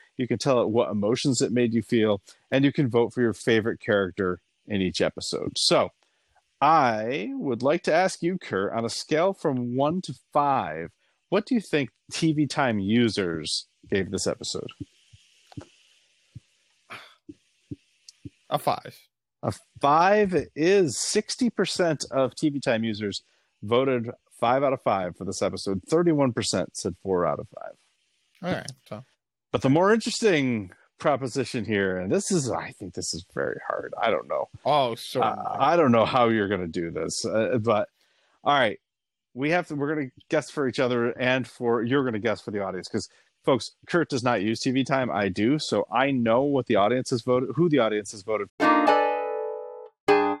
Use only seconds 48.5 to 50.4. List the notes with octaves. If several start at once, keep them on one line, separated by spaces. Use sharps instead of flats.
A#3 D4 D#4 F4 A4
A4 B4 D5 D#5 G#5 A5
G2 D4 G#4 G5 A5